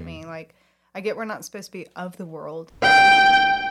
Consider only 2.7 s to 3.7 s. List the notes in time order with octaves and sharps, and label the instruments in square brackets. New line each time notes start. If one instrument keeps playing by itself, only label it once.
[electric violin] G5